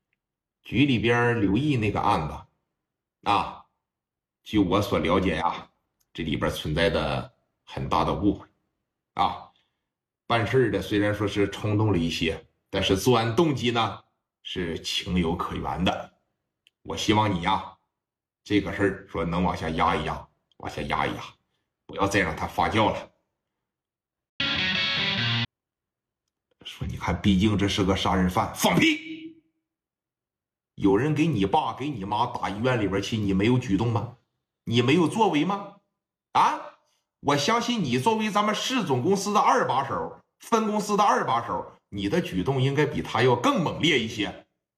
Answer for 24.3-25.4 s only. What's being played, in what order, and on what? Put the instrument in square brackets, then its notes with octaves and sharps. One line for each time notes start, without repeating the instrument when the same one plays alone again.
[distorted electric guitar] D2 C#4
F#3
C#5 E5
D#3 G3
A#2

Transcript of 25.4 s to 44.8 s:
说，你看，毕竟这是个杀人犯，放屁！有人给你爸、给你妈打医院里边去，你没有举动吗？你没有作为吗？啊！我相信你作为咱们市总公司的二把手，分公司的二把手，你的举动应该比他要更猛烈一些。